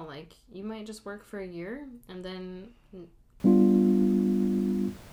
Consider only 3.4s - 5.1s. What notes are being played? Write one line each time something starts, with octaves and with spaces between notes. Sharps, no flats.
G3 B3 D4 F4